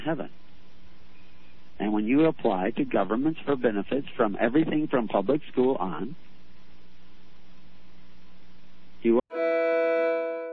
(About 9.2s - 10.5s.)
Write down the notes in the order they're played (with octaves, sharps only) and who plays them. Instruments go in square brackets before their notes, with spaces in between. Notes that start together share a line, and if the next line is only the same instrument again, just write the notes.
[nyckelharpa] E4 B4